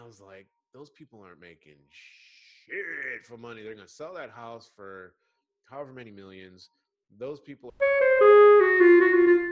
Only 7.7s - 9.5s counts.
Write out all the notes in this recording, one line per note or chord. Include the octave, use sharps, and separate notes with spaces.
C#5
C5
G#4
F#4
F4
F#4
F4
F4